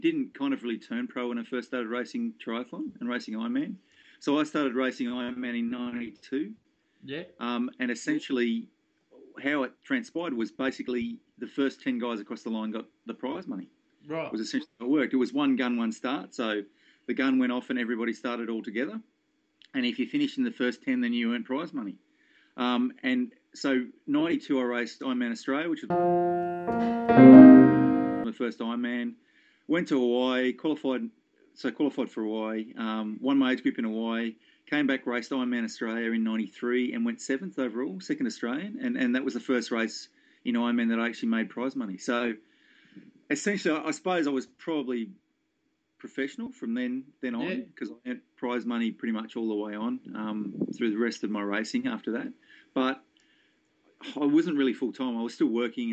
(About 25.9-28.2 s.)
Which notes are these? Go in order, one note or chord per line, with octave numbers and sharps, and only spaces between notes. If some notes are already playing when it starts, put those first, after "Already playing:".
Already playing: F3
A#3
A#3
C3 C4
D#4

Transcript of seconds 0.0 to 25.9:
didn't kind of really turn pro when I first started racing triathlon and racing Ironman. So I started racing Ironman in '92. Yeah. Um, and essentially, how it transpired was basically the first ten guys across the line got the prize money. Right. Was essentially how it worked. It was one gun, one start. So the gun went off and everybody started all together. And if you finished in the first ten, then you earned prize money. Um, and so '92, I raced Ironman Australia, which was